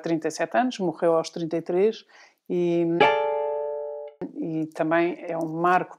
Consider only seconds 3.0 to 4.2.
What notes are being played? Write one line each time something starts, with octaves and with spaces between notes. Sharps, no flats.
G#4 A4 D5 F5 F#5 A5